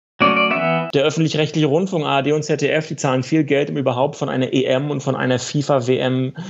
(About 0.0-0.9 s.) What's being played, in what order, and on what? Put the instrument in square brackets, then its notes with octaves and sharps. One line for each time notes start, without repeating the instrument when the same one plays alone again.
[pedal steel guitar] F#3 A3 C#4 D5
D5
E3 B3 E5